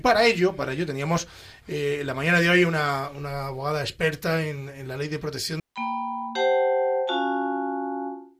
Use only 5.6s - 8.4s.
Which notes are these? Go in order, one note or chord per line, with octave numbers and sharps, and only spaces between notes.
A#3 G5 B5
G4 C5 F#5 G5 A5
C#4 F4 F#4 F5 G#5 A5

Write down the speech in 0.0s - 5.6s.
Y para ello, para ello teníamos eh, la mañana de hoy una, una abogada experta en, en la ley de protección